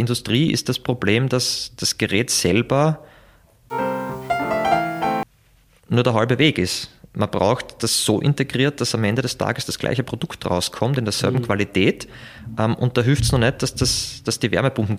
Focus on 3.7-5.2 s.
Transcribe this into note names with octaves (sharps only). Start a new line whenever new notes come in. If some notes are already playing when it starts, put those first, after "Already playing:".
Already playing: C3 A4 A#4
G3 C4 C5
C3
F5
F3 A3 D4
E5
G5
E3 F5
A3 C4 G5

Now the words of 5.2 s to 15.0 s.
nur der halbe Weg ist. Man braucht das so integriert, dass am Ende des Tages das gleiche Produkt rauskommt, in derselben mhm. Qualität. Ähm, und da hilft es noch nicht, dass das dass die Wärmepumpen